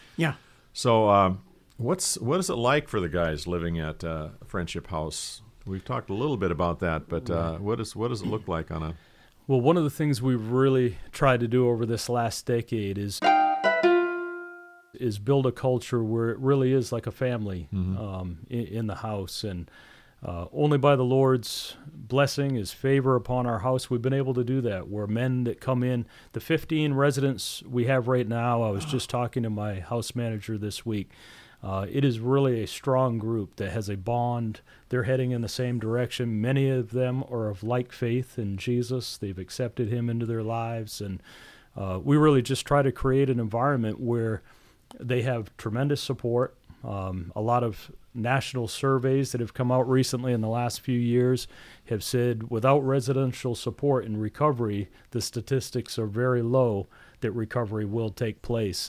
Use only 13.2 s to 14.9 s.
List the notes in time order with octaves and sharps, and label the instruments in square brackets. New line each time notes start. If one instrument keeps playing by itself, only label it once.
[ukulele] D#4 F5 G5
B4 E5
F4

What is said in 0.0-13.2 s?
Yeah. So, um, what's what is it like for the guys living at uh, Friendship House? We've talked a little bit about that, but uh, what is what does it look like on a? Well, one of the things we've really tried to do over this last decade is